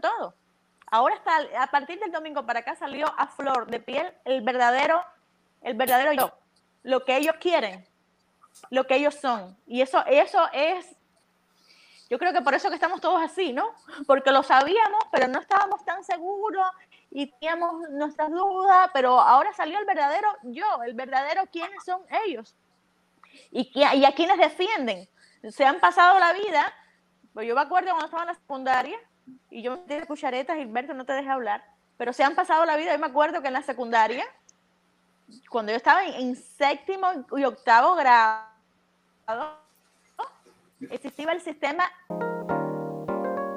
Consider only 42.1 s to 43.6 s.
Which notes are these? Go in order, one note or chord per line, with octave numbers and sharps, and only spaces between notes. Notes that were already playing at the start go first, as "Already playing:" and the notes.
Already playing: F3 G#3 D#4
A#4
D#3 G3 A#3 C#4 F4 A#4
G3 A#3 C#4 F4
C5
C#5